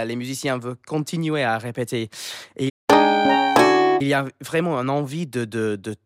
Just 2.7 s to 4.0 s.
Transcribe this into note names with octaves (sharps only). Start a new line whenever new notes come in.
G#3 D4 D#4 G#4 G5
C#4 A#5
D3 E4 F#4 D5 G#5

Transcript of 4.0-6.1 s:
il y a vraiment une envie de, de, de